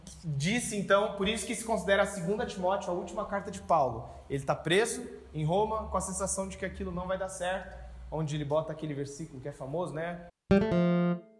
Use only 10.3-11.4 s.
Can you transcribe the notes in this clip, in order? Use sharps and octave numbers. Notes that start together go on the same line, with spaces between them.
G3
A3
F3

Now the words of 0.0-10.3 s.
disse então, por isso que se considera a segunda Timóteo a última carta de Paulo. Ele está preso em Roma com a sensação de que aquilo não vai dar certo, onde ele bota aquele versículo que é famoso, né?